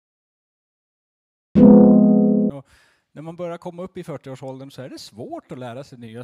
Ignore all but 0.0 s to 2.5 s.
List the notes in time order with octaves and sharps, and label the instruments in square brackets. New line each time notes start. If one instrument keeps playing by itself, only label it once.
[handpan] F3 G#3 B3 C4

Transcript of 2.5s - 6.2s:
Och när man börjar komma upp i 40-årsåldern så är det svårt att lära sig nya